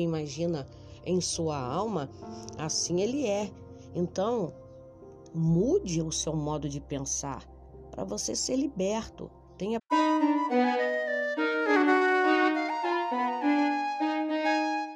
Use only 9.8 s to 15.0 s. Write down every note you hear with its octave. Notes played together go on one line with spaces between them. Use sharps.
D#4 B5
D4 A#5
B5
B3 F#5
G#5
D#5
D5
D#4 A#4
D4 G#4
F#4
F#4
D#4
F5
A#5
F4 G#5
B5
A#5
B3 B5
A#5
D4 G#5
D#4
D#4
G#5